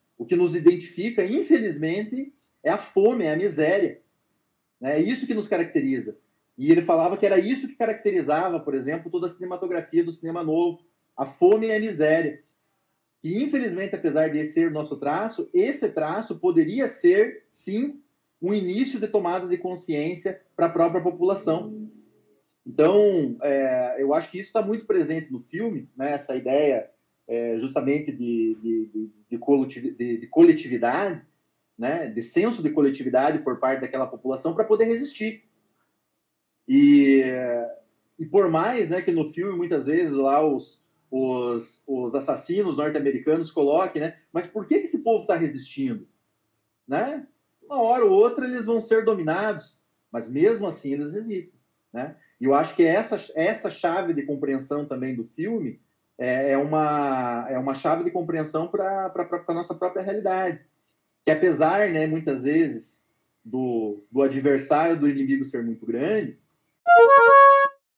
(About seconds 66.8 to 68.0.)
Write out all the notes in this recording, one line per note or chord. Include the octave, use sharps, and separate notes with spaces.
F5
A#4
C#5
A#4
C#5